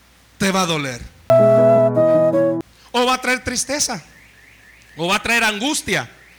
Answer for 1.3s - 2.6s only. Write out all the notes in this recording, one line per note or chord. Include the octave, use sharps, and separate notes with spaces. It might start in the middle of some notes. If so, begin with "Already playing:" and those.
Already playing: B2 E5
G#3
B3
B3
E3 D#5
E3
E3 C#5